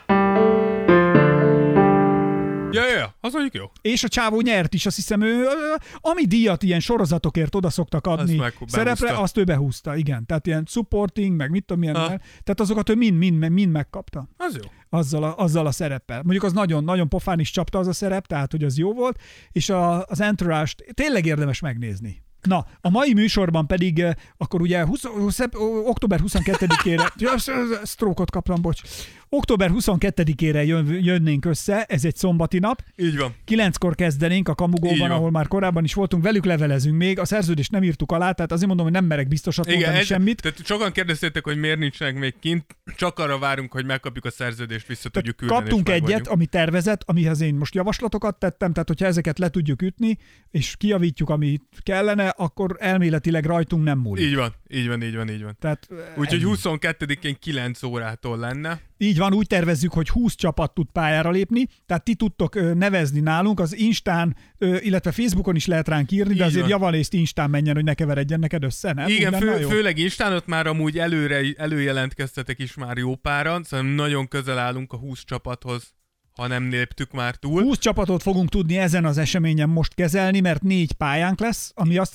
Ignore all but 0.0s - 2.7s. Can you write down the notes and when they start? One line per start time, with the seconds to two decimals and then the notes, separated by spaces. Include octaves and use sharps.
0.09 G3
0.35 A3
0.88 F3 F4
1.15 D3 D4
1.41 A3
1.76 G3 G4